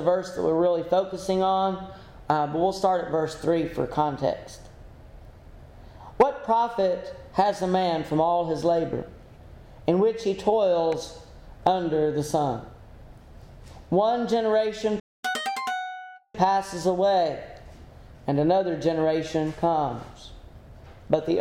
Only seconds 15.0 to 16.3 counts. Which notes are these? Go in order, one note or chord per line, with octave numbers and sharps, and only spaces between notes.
F#5
D#5
G5
C6
F#5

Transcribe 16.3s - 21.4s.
passes away, and another generation comes, but the